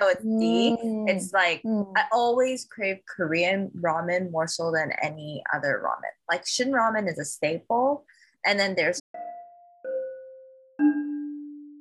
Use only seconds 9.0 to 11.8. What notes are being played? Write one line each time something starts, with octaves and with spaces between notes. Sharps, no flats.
F5
C5
D4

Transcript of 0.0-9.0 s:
though it's deep, Mm. it's like Mm. I always crave Korean ramen more so than any other ramen. Like Shin ramen is a staple, and then there's